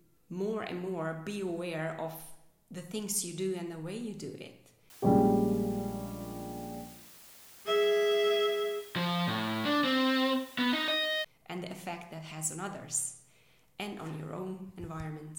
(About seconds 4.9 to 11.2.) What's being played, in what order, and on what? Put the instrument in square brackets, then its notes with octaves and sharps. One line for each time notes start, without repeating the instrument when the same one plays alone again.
[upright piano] A#1 A#2 G3 G#3 C#4 G4
[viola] G#4 E5
[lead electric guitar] F3
A2
D4
C4
B3
D#4
D#5